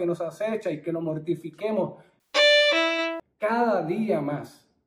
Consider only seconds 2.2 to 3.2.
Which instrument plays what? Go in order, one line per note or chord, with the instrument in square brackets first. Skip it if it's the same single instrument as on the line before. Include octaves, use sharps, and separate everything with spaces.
[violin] D5
E4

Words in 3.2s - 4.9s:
cada día más